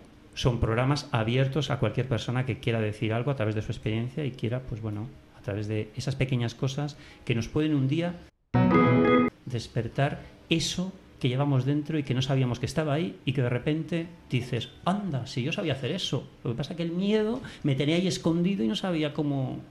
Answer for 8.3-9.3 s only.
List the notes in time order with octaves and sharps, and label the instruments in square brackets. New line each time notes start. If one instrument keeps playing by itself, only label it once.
[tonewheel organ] B2 [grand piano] F#3
[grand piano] E3 [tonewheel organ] B3 G#4
[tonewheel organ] B2
B3 G#4